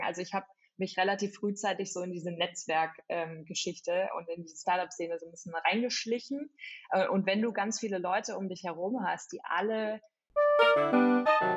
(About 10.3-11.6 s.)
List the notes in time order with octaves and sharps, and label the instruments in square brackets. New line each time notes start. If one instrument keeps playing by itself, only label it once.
[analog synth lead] D5
[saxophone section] A#4
D3 E4
[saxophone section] G3 D4 [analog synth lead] B3
[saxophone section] D#5 [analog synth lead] A5
[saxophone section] C3 D#3 F#3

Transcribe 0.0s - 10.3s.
Also ich habe mich relativ frühzeitig so in diese Netzwerkgeschichte ähm, und in diese Startup-Szene so ein bisschen reingeschlichen. Äh, und wenn du ganz viele Leute um dich herum hast, die alle